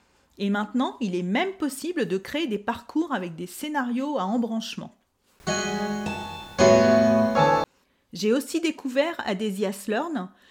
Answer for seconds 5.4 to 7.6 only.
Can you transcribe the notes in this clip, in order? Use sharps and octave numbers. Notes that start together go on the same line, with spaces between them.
G3 G#3 F#4 D#5 G#5
A5
A2 A3 B3 F#4 C#5 G#5 C6
D2 E3 C#5 G#5 A5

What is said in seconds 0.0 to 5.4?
Et maintenant, il est même possible de créer des parcours avec des scénarios à embranchement.